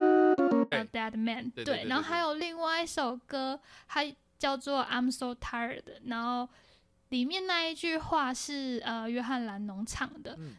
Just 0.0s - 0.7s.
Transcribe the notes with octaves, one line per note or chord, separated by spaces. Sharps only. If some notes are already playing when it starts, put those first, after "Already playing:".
Already playing: D#4 F#4
C#4 F4
A#3 C#4